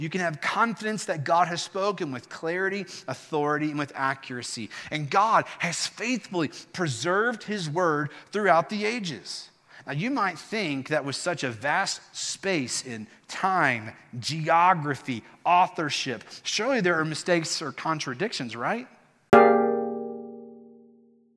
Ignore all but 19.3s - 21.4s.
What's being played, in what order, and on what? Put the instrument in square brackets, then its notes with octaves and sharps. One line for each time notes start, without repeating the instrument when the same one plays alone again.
[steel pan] A#3 G4 G#4 D5 F5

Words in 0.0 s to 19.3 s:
You can have confidence that God has spoken with clarity, authority, and with accuracy. And God has faithfully preserved his word throughout the ages. Now, you might think that with such a vast space in time, geography, authorship, surely there are mistakes or contradictions, right?